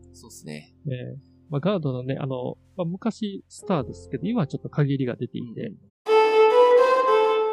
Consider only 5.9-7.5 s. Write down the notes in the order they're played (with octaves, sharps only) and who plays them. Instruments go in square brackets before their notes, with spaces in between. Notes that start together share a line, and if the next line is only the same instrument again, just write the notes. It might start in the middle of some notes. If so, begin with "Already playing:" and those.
[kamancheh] A4
B4
C5
A4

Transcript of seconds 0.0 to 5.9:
そうですね。ねまあ、ガードのね、あの、まあ、昔スターですけど、今はちょっと限りが出ていて、